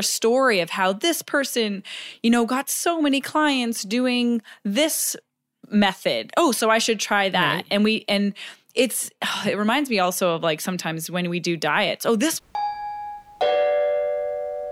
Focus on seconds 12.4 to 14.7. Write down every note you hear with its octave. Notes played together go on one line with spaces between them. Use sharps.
G#5
B4 D5 F#5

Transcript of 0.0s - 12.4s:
story of how this person, you know, got so many clients doing this method. Oh, so I should try that. Right. And we, and it's it reminds me also of like sometimes when we do diets. Oh this